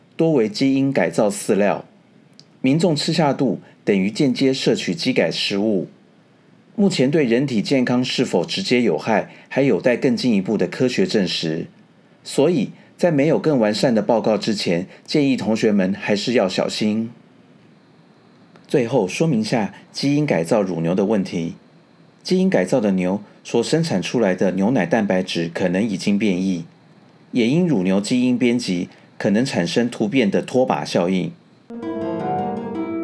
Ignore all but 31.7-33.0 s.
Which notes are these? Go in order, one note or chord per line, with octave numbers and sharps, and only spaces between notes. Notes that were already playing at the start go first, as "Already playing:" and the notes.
Already playing: A#3
E4
A3
F3
D3 G3
A#3
A#3
E4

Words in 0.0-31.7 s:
多为基因改造饲料，民众吃下肚等于间接摄取基改食物。目前对人体健康是否直接有害，还有待更进一步的科学证实。所以在没有更完善的报告之前，建议同学们还是要小心。最后说明下基因改造乳牛的问题：基因改造的牛所生产出来的牛奶蛋白质可能已经变异，也因乳牛基因编辑可能产生突变的脱靶效应，